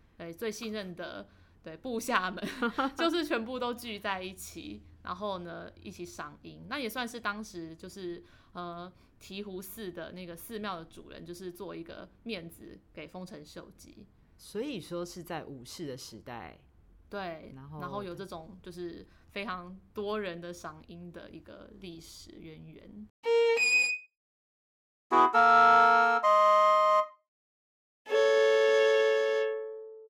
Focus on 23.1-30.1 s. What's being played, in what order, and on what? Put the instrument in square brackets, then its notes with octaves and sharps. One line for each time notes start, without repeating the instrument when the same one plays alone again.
[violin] A#4
D#7
[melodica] B3 E4 F#4 G#4
A#3 A4 A#4 E6
D#5 C6
[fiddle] A4 C#5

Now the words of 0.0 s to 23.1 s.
对最信任的对部下们，就是全部都聚在一起。然后呢，一起赏樱，那也算是当时就是呃醍醐寺的那个寺庙的主人，就是做一个面子给丰臣秀吉。所以说是在武士的时代，对，然后然后有这种就是非常多人的赏樱的一个历史渊源。